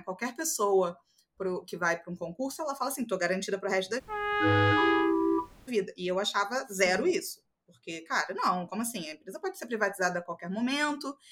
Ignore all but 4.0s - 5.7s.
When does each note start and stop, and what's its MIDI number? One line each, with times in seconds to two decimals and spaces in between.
4.11 5.13 68
4.42 4.71 44
4.42 4.71 71
4.78 5.38 64
4.78 5.38 67